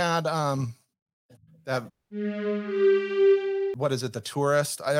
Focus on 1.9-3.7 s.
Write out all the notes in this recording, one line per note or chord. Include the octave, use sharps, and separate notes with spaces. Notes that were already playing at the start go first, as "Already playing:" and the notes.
G#3
G4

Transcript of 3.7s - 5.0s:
what is it, the tourist? I